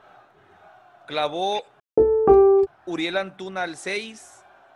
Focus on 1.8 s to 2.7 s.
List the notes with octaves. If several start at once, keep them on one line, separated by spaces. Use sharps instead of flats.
A4
G4